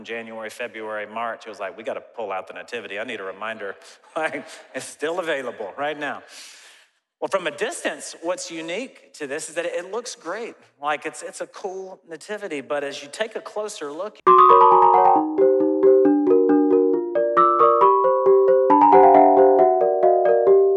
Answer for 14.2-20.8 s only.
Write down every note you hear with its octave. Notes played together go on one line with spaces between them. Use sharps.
F#4 C6 D6
C#6 D#6
A#4 C#5 B5 C#6
A5 B5
F#4 G#5 A#5
G#5 A#5
A#4 C#5 F#5 G#5
G5 A5
D#4
G4 C5
D#4
G4 C5
D4
F#4 A#4
D4
F#4 A#4
F4
A#4 D5
F4 D6 E6
A#4 D5 C#6 D#6
G4 B5 C#6
C5
G4
C5
D4 A5 B5
G#5 A#5
G4 C5 F#5 G#5
F5 G5
D4 E5 F#5
G4 C5
F#4 E5 F#5
A#4 D5
F#4 D#5 F5
A#4 D5
G4